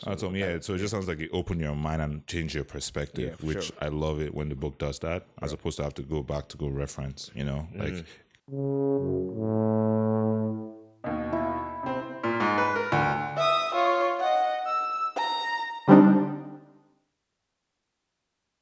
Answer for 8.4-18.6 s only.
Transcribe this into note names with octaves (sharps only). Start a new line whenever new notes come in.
C#3
F#2
A2
D#2 B2
E4
C3 C4
A#2
G#2
B4
A#4
D2
E5 D#6
F4 C#5
D#5 F#5
E6
A#5
D3 G3 C4 D4 D#4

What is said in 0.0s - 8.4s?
That's what, yeah. So it just sounds like you open your mind and change your perspective, Yeah, which sure. I love it when the book does that, as opposed to have to go back to go reference. You know, like